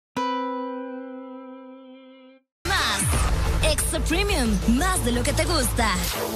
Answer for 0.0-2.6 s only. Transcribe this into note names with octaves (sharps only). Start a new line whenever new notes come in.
C4 B4